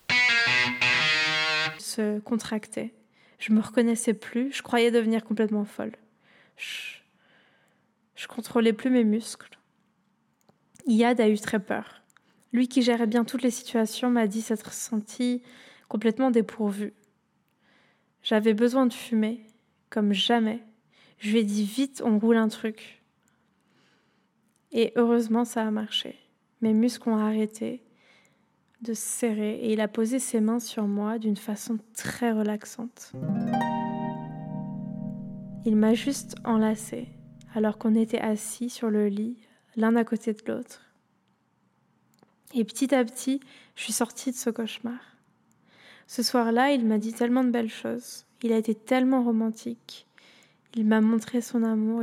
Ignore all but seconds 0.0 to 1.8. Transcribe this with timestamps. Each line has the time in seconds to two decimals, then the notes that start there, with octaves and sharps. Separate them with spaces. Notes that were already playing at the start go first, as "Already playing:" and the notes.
0.11 B3
0.29 A#3
0.47 B2
0.82 B2
0.92 E3
1.00 D#3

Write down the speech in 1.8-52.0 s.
se contractaient. Je me reconnaissais plus, je croyais devenir complètement folle. Je, je contrôlais plus mes muscles. Yad a eu très peur. Lui qui gérait bien toutes les situations m'a dit s'être senti complètement dépourvu. J'avais besoin de fumer, comme jamais. Je lui ai dit vite, on roule un truc. Et heureusement, ça a marché. Mes muscles ont arrêté de se serrer et il a posé ses mains sur moi d'une façon très relaxante. Il m'a juste enlacé alors qu'on était assis sur le lit, l'un à côté de l'autre. Et petit à petit, je suis sortie de ce cauchemar. Ce soir-là, il m'a dit tellement de belles choses. Il a été tellement romantique. Il m'a montré son amour